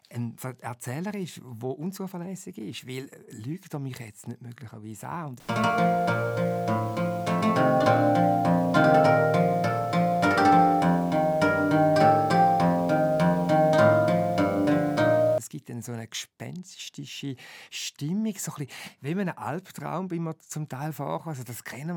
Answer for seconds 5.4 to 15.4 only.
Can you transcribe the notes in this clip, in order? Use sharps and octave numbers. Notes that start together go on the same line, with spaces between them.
A#2 A#3
A3
A#3
F3
A#2 A#3
F3
A2
F3
F2 A3
A3
C3 D#3
D4
A#2 C4
F3
F2
C3 D#3 F4
G4
A4
A#2 A#4
F3
A#2 A4
F3
G2 A#4
A4
G4
A4
F3
F2
D#3
G2 A#4
D#3
A2 G4 A4
F3 G4
F2
D#3
F2
D#3
D#4
A2 F4
F3
G2
D3 F3
A#2 D#4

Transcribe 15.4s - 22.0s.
es gibt dann so eine gespenstische Stimmung, so ein bisschen wie ein Albtraum, wie man zum Teil vorkommt, also das kennen